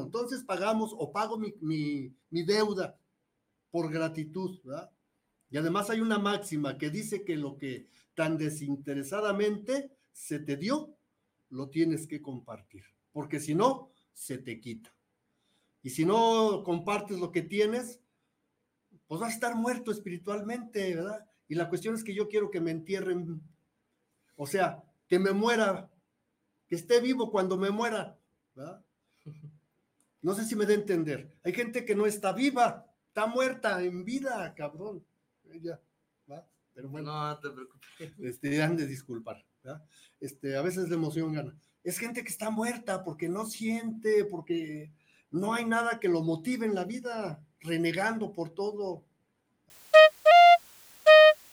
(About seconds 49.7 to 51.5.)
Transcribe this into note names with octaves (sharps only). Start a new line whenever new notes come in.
D#5
D#5
F5
D#5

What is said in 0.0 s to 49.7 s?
entonces pagamos o pago mi, mi deuda por gratitud, ¿verdad? Y además hay una máxima que dice que lo que tan desinteresadamente se te dio, lo tienes que compartir, porque si no, se te quita. Y si no compartes lo que tienes, pues vas a estar muerto espiritualmente, ¿verdad? Y la cuestión es que yo quiero que me entierren, o sea, que me muera, que esté vivo cuando me muera, ¿verdad? No sé si me da a entender. Hay gente que no está viva, está muerta en vida, cabrón. Ella, ¿va? Pero bueno. No te preocupes. Este, han de disculpar, ¿verdad? Este, a veces la emoción gana. Es gente que está muerta porque no siente, porque no hay nada que lo motive en la vida, renegando por todo.